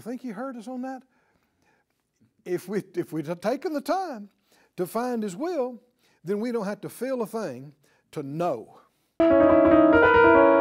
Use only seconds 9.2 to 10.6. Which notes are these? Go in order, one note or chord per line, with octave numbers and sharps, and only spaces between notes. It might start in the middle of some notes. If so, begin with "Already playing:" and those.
Already playing: E4
C#4
D#4
E4
E4
D#4
A#4
B4
A#4
E4
C#4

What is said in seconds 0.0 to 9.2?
think He heard us on that? If, we, if we'd have taken the time to find His will, then we don't have to feel a thing to know